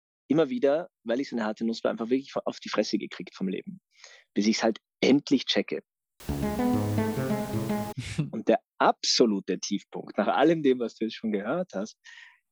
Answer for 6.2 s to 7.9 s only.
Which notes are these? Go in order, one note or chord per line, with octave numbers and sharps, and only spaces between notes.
C#2
G#3
B3
G#2
A3
C3
G#3
A2
G#3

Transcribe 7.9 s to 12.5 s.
und der absolute Tiefpunkt, nach allem dem, was du jetzt schon gehört hast,